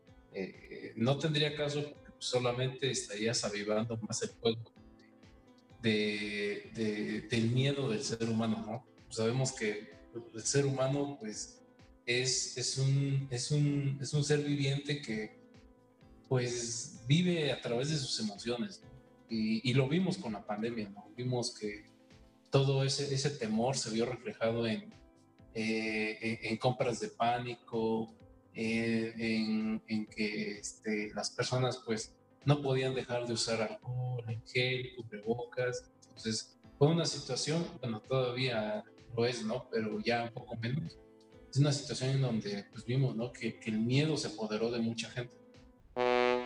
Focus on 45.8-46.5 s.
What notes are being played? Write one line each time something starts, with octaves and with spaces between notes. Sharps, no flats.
B2